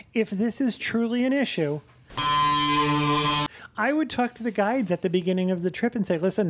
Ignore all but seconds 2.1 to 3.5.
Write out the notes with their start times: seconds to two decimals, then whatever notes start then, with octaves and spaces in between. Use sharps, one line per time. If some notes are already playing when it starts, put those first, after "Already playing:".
2.18 D3
3.25 D3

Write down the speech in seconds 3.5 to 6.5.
I would talk to the guides at the beginning of the trip and say, listen,